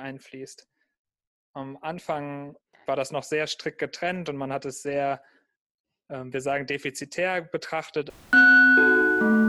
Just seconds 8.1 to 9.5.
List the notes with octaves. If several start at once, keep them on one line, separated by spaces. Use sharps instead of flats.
C4 F#6
D#4 F#4 A4
A3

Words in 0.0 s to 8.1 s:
einfließt. Am Anfang war das noch sehr strikt getrennt und man hat es sehr, äh, wir sagen, defizitär betrachtet,